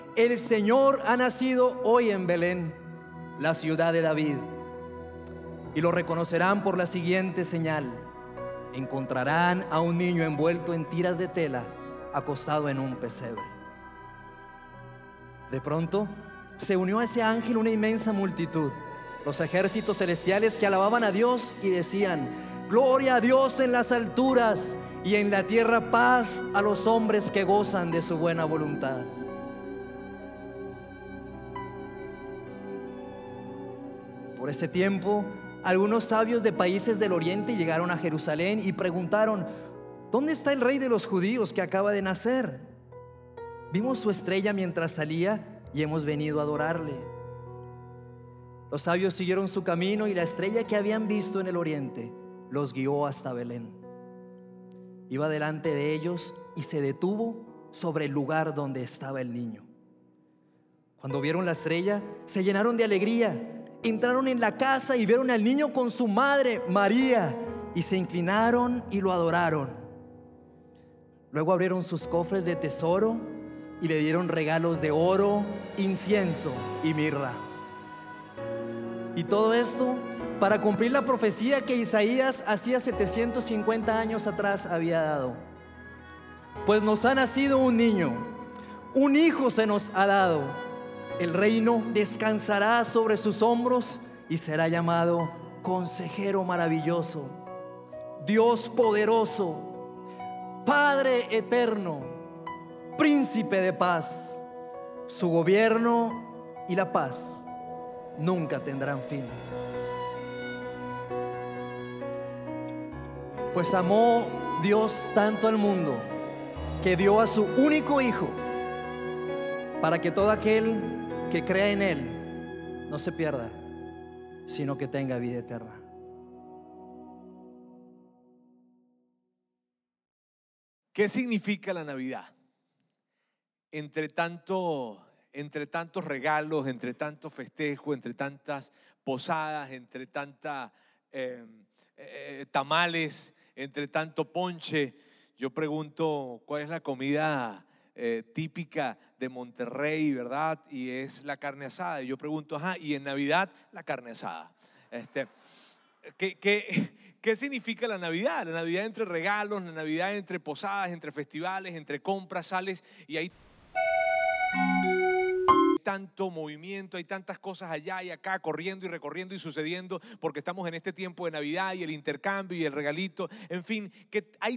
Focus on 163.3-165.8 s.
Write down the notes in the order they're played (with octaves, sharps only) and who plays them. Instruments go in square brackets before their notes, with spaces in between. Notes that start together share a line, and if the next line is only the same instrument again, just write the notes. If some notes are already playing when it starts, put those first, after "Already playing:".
[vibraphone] E5 [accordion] F#5
[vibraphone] F#3 C4 G#5
F#4
[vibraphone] D4 E4 F#4 [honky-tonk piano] C6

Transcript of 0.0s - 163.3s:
el Señor ha nacido hoy en Belén, la ciudad de David. Y lo reconocerán por la siguiente señal. Encontrarán a un niño envuelto en tiras de tela, acostado en un pesebre. De pronto, se unió a ese ángel una inmensa multitud los ejércitos celestiales que alababan a Dios y decían, Gloria a Dios en las alturas y en la tierra paz a los hombres que gozan de su buena voluntad. Por ese tiempo, algunos sabios de países del oriente llegaron a Jerusalén y preguntaron, ¿dónde está el rey de los judíos que acaba de nacer? Vimos su estrella mientras salía y hemos venido a adorarle. Los sabios siguieron su camino y la estrella que habían visto en el oriente los guió hasta Belén. Iba delante de ellos y se detuvo sobre el lugar donde estaba el niño. Cuando vieron la estrella, se llenaron de alegría. Entraron en la casa y vieron al niño con su madre, María, y se inclinaron y lo adoraron. Luego abrieron sus cofres de tesoro y le dieron regalos de oro, incienso y mirra. Y todo esto para cumplir la profecía que Isaías hacía 750 años atrás había dado. Pues nos ha nacido un niño, un hijo se nos ha dado. El reino descansará sobre sus hombros y será llamado Consejero maravilloso, Dios poderoso, Padre eterno, Príncipe de paz. Su gobierno y la paz nunca tendrán fin. Pues amó Dios tanto al mundo que dio a su único Hijo para que todo aquel que crea en Él no se pierda, sino que tenga vida eterna. ¿Qué significa la Navidad? Entre tanto entre tantos regalos, entre tantos festejos, entre tantas posadas, entre tantas em, eh, tamales, entre tanto ponche, yo pregunto cuál es la comida eh, típica de Monterrey, ¿verdad? Y es la carne asada. Y yo pregunto, ajá, y en Navidad la carne asada. Este, ¿qué, qué, qué significa la Navidad? La Navidad entre regalos, la Navidad entre posadas, entre festivales, entre compras, sales y hay